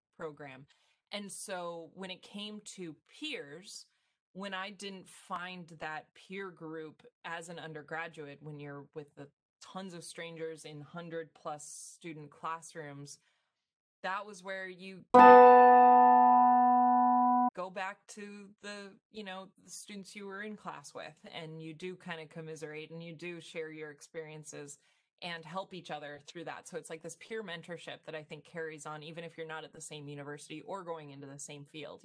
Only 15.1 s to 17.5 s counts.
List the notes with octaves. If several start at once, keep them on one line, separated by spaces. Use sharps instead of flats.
B3 A5